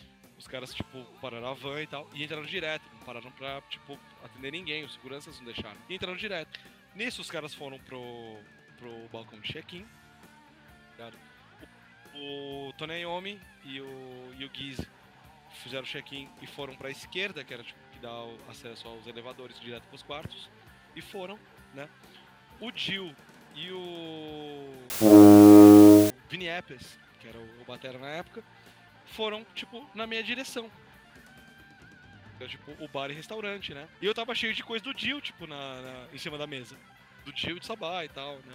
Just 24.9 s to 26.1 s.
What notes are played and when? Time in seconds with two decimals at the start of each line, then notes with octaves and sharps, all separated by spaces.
25.03 G#2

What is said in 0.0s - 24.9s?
Os caras, tipo, pararam a van e tal, e entraram direto. Não pararam pra, tipo, atender ninguém, os seguranças não deixaram. E entraram direto. Nisso, os caras foram pro, pro balcão de check-in. ligado? O, o Tony Iommi e o, e o Giz fizeram check-in e foram pra esquerda, que era tipo, que dá acesso aos elevadores direto pros quartos. E foram, né? O Jill e o